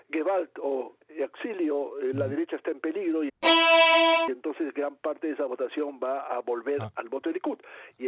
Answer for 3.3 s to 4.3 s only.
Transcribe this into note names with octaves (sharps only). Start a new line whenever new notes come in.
E4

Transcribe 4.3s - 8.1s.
entonces gran parte de esa votación va a volver Ah. al voto de Likud. Y